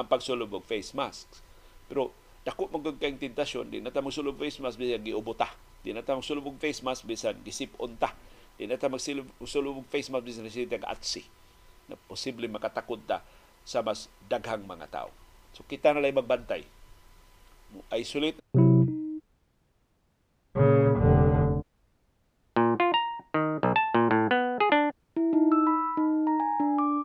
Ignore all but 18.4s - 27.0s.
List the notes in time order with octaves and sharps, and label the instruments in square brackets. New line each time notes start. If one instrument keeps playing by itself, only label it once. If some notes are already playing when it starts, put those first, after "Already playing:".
[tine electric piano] C3 F#3 E4
D#4
[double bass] A#2 C#3
F1 D3
[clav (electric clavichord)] A#2
F4
A#5
D#3
B1
A5
A#2
A2
B3
G#4
D4
[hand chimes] E4
D#4
E6
B5
D#4
A#5
G#5
D4
D6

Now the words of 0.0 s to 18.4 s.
pagsulog og face masks. Pero dako magud kayong tentasyon, di na ta magsulog face mask bisan giubuta. Di na ta magsulog og face mask bisan gisipon ta. Di na ta magsulog og face mask bisan sila atsi. Na posible makatakod ta sa mas daghang mga tao. So kita na lang magbantay. Isolate